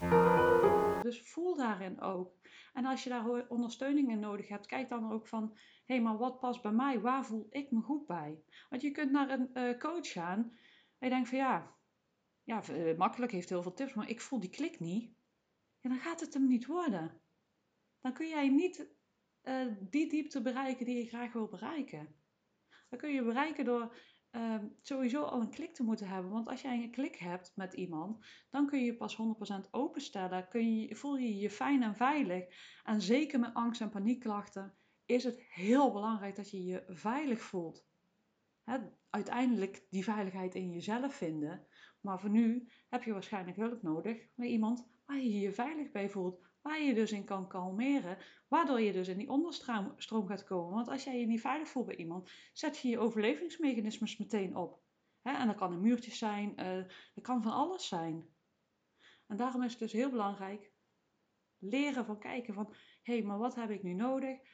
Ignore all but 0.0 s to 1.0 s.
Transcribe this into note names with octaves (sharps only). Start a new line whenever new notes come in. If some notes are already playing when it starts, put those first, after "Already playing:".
Already playing: F2
F3 A#4
B4
F2 B4
A#4
F#2 G#4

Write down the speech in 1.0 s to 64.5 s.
Dus voel daarin ook. En als je daar ondersteuning in nodig hebt, kijk dan ook van: hé, hey, maar wat past bij mij? Waar voel ik me goed bij? Want je kunt naar een uh, coach gaan en je denkt van ja, ja, uh, makkelijk heeft heel veel tips, maar ik voel die klik niet. Ja, dan gaat het hem niet worden. Dan kun jij niet uh, die diepte bereiken die je graag wil bereiken. Dan kun je bereiken door uh, sowieso al een klik te moeten hebben. Want als jij een klik hebt met iemand, dan kun je je pas 100% openstellen. Kun je, voel je je fijn en veilig. En zeker met angst en paniekklachten is het heel belangrijk dat je je veilig voelt. Uiteindelijk die veiligheid in jezelf vinden. Maar voor nu heb je waarschijnlijk hulp nodig met iemand waar je je veilig bij voelt waar je dus in kan kalmeren, waardoor je dus in die onderstroom gaat komen. Want als jij je niet veilig voelt bij iemand, zet je je overlevingsmechanismes meteen op. en dat kan een muurtje zijn, uh, dat kan van alles zijn. En daarom is het dus heel belangrijk leren van kijken van, hé, hey, maar wat heb ik nu nodig?